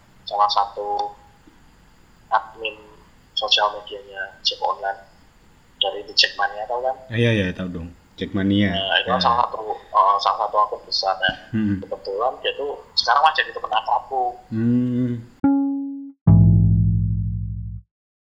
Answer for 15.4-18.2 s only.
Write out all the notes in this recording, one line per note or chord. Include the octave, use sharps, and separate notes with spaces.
C#4
A#1 G#2 E3